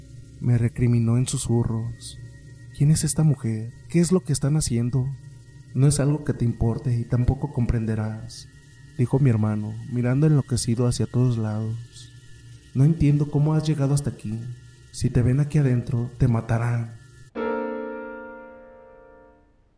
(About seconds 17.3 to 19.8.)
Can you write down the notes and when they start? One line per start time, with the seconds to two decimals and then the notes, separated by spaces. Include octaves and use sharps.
17.35 A#3 C4 D4 A4 A#4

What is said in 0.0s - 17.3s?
Me recriminó en susurros. ¿Quién es esta mujer? ¿Qué es lo que están haciendo? No es algo que te importe y tampoco comprenderás, dijo mi hermano, mirando enloquecido hacia todos lados. No entiendo cómo has llegado hasta aquí. Si te ven aquí adentro, te matarán.